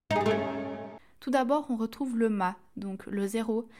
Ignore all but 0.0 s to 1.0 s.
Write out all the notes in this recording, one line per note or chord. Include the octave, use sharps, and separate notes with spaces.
D#4
G#4
G3
A3
C#4